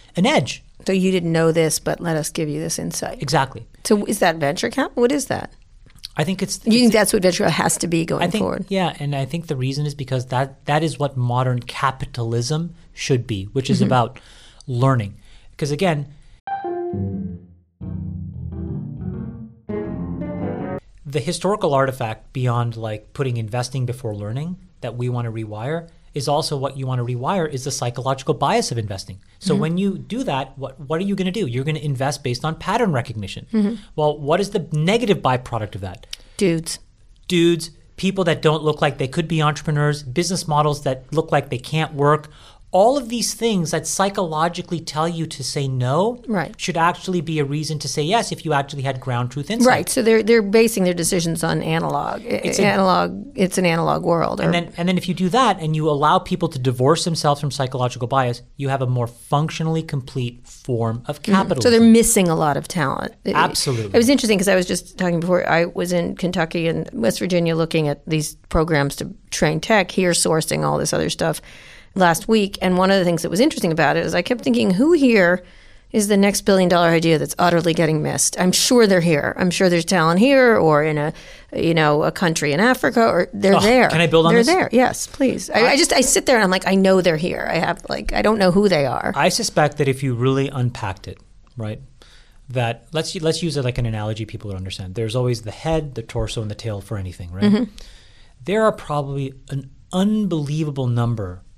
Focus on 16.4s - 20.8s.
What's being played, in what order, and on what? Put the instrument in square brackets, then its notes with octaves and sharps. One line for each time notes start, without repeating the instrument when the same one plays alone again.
[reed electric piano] G5
F4
G2
F2
[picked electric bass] D#1 A#1 F#2 D#3
E1
E2 E3 G3
A#2 D3
C#2 G2 F#3
F1 A#2 A3 A#3
[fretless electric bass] A2 G#3
E1 F2
F2 D4
G2 D3 F3 B3
F#1 G#2 C#3 F#3